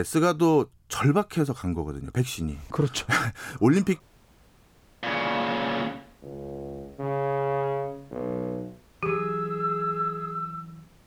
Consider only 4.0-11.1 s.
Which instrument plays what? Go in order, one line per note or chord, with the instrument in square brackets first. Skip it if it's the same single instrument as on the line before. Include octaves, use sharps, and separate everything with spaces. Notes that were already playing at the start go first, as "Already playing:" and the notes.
[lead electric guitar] A#2 C#3
[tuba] C#2
C#3
B1
[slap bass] E3 F#3 [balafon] G4 [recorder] G#4 [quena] E6